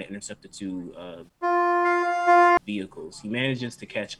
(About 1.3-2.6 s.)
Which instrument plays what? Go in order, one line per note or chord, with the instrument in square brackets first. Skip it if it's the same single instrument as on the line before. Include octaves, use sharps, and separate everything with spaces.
[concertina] F4
F5
F4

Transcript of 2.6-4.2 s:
vehicles. He manages to catch